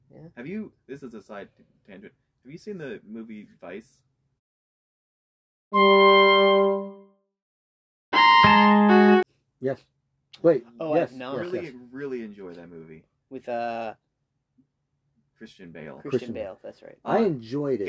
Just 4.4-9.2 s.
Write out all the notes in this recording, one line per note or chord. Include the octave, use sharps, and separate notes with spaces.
G3 C6
A#5 C6
G#3 A5
F#4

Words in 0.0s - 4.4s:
Yeah. Have you? This is a side tangent. Have you seen the movie Vice?